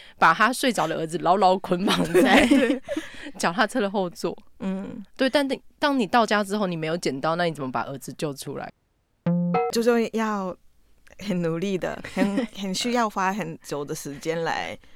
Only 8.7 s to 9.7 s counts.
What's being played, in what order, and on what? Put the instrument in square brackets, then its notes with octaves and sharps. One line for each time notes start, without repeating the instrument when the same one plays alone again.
[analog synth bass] F3
[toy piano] A#4 F#5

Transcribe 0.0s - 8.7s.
把他睡着的儿子牢牢捆绑在脚踏车的后座。嗯，对。但当当你到家之后，你没有捡到，那你怎么把儿子救出来？